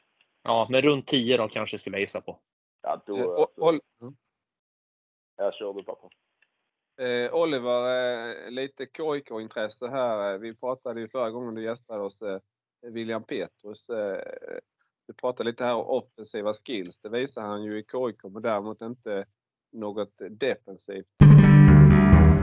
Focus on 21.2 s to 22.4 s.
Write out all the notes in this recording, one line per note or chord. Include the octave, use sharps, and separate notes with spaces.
D3 G3
G#3
G3
D3
D2
D2
D#2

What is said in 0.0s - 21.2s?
ja men runt 10 då kanske skulle jag gissa på. Ja, då, Eh, alltså, jag kör du pappa. Eh, Oliver, eh, lite KIK-intresse här. Eh, vi pratade ju förra gången du gästade oss, eh, William Petrus. Eh, du pratade lite här om offensiva skills. Det visar han ju i KIK, men däremot inte något defensivt.